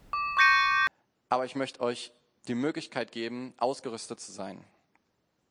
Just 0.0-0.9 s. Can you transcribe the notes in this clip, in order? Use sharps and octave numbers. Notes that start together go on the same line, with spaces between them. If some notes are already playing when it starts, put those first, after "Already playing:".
D6
C#6 D6 G6 A#6 C#7 D#7